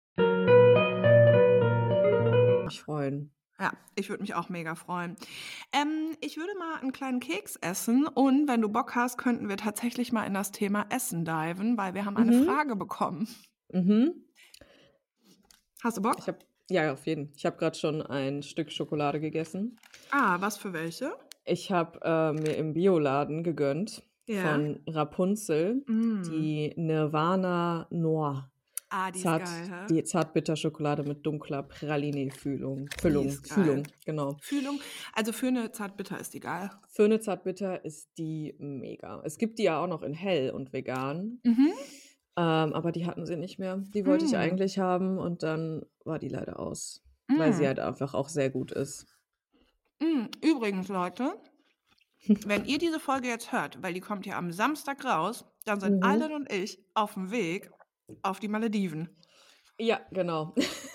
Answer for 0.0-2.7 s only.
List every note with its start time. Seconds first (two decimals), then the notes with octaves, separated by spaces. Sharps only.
0.18 F#3 A#4
0.47 A#2 B4
0.75 F#3 D#5
1.04 A#2 D5
1.27 D5
1.33 F#3 B4
1.61 A#2 A#4
1.90 F#3 D5
2.04 G#4
2.12 A#4
2.19 A#2
2.26 A#4
2.33 B4
2.48 F#3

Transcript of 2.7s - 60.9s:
mich freuen. Ja, ich würde mich auch mega freuen. Ähm, ich würde mal einen kleinen Keks essen und wenn du Bock hast, könnten wir tatsächlich mal in das Thema Essen diven, weil wir haben eine mhm. Frage bekommen. Mhm. Hast du Bock? Habe ja, auf jeden. Ich habe gerade schon ein Stück Schokolade gegessen. Ah, was für welche? Ich habe äh, mir im Bioladen gegönnt ja. von Rapunzel mm. die Nirvana Noir. Ah, die Zart, ist geil, hä? Die Zartbitter-Schokolade mit dunkler Praline-Füllung. Füllung, Füllung, genau. Füllung. Also für eine Zartbitter ist die geil. Für eine Zartbitter ist die mega. Es gibt die ja auch noch in hell und vegan. Mhm. Ähm, aber die hatten sie nicht mehr. Die wollte hm. ich eigentlich haben und dann war die leider aus. Hm. Weil sie halt einfach auch sehr gut ist. Hm. Übrigens, Leute, wenn ihr diese Folge jetzt hört, weil die kommt ja am Samstag raus, dann sind mhm. Alan und ich auf dem Weg auf die Malediven. Ja, genau.